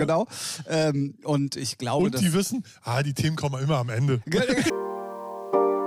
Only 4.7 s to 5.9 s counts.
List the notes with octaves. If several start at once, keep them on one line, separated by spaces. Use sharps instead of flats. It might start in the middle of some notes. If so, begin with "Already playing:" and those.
Already playing: G3 A#3 F4 G5
G3 A#3 D4 D6